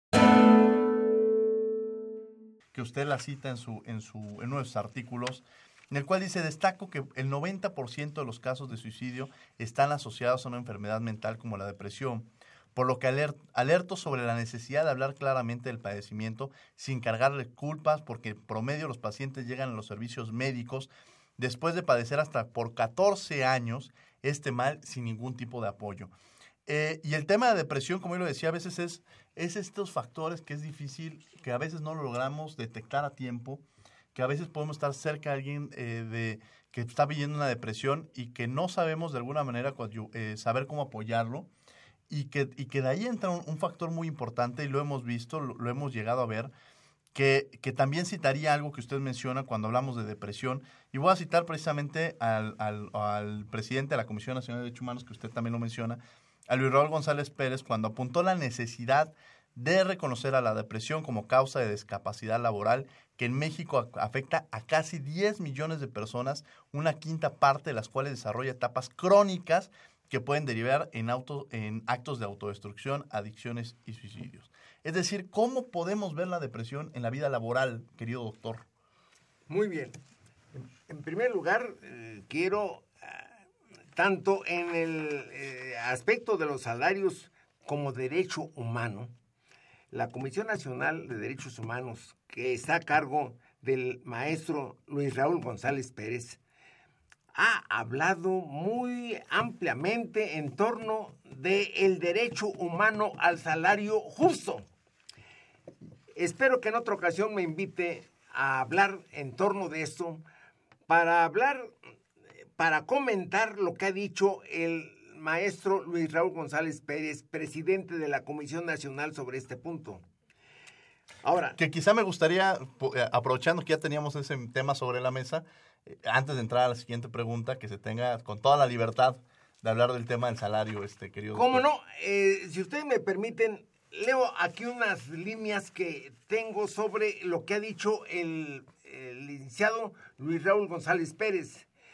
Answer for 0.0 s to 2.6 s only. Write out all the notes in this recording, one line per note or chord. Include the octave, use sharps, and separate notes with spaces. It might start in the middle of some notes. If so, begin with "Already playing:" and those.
A3 B3 D4